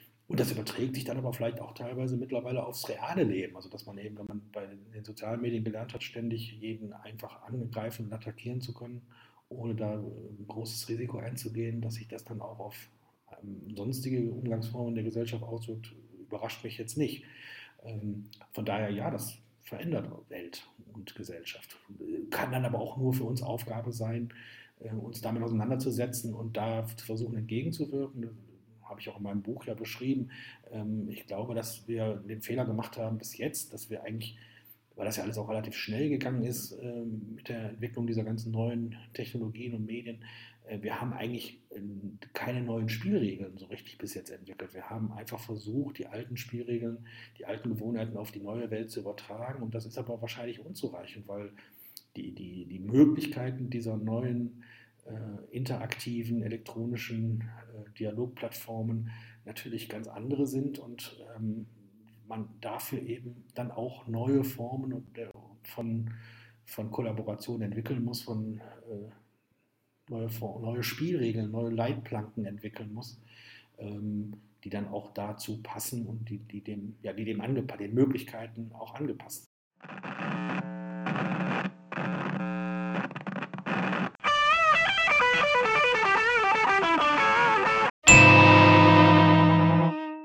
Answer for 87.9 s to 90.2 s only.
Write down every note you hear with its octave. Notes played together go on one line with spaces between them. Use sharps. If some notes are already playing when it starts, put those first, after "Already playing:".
G#2 C3 E3 F3 D#4 E7